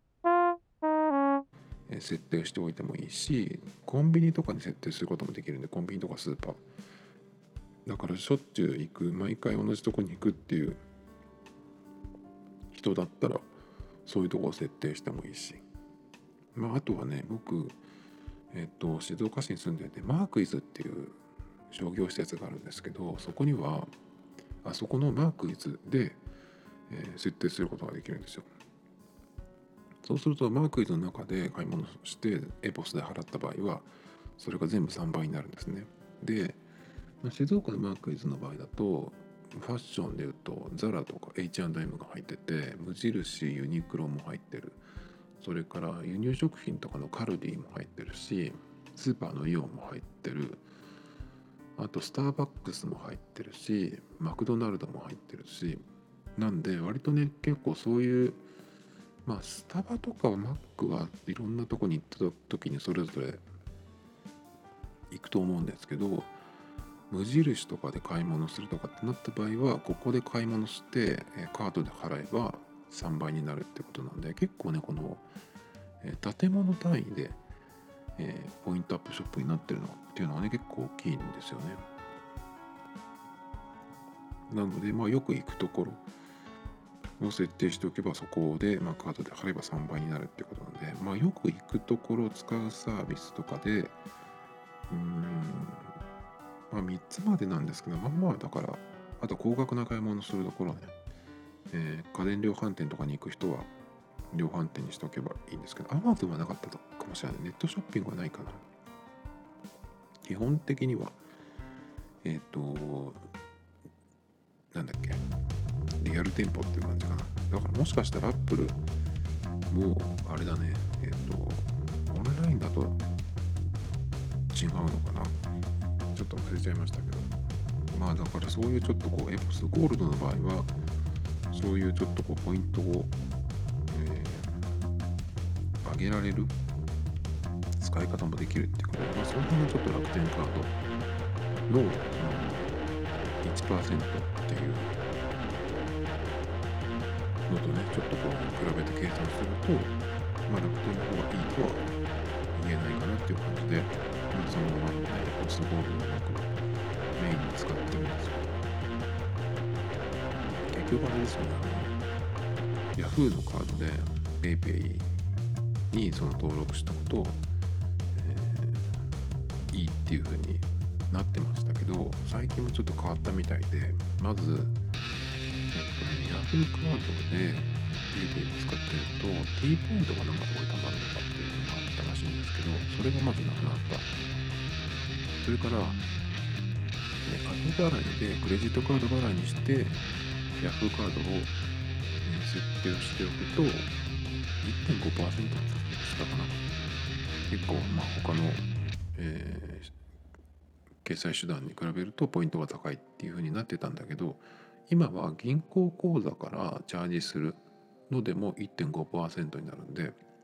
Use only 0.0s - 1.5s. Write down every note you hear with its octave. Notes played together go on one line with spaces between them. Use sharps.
F4
D#4
C#4